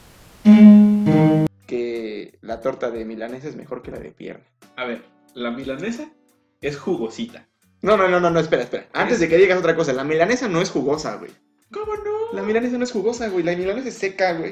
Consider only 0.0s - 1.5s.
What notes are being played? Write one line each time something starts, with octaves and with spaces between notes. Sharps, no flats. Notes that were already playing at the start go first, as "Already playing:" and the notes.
G#3
D#3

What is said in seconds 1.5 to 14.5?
que la torta de milanesa es mejor que la de pierna. A ver, la milanesa es jugosita. No, no, no, no, no, espera, espera. Antes de que digas otra cosa, la milanesa no es jugosa, güey. ¿Cómo no? La milanesa no es jugosa, güey. La milanesa es seca, güey.